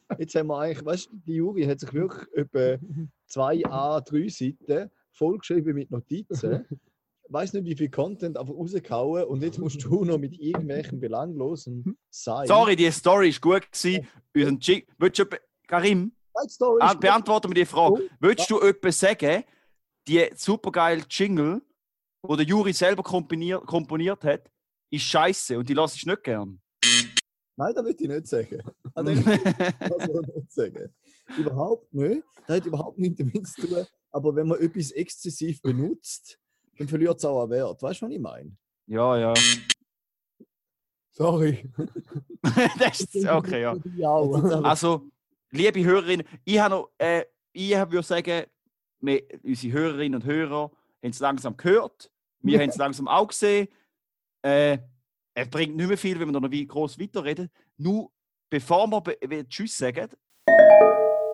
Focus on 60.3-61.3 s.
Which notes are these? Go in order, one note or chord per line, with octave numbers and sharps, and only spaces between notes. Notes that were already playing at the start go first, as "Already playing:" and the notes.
E5
D#5
G#5
A4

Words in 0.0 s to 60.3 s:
Jetzt haben wir eigentlich, weißt du, die Juri hat sich wirklich etwa zwei A3 Seiten vollgeschrieben mit Notizen. Weiß nicht, wie viel Content einfach rausgehauen und jetzt musst du noch mit irgendwelchen belanglosen sein. Sorry, die Story ist gut gewesen. Unseren Willst du Karim, ah, ist gut. beantworte mir die Frage. Oh, Würdest du etwas sagen, die supergeile Jingle, die der Juri selber komponiert, komponiert hat, ist scheiße und die lasse ich nicht gern? Nein, das würde ich nicht sagen. Ah, das würde ich nicht sagen. Überhaupt nicht. Das hat überhaupt nichts damit zu tun. Aber wenn man etwas exzessiv benutzt, dann verliert es auch an Wert. Weißt du, was ich meine? ja, ja. Sorry. das ist okay, ja. Also, liebe Hörerinnen, ich habe noch, äh, ich würde sagen, wir, unsere Hörerinnen und Hörer haben es langsam gehört. Wir haben es langsam auch gesehen. Äh, es bringt nicht mehr viel, wenn wir da noch wie groß weiterreden. Nur, bevor wir Tschüss sagen,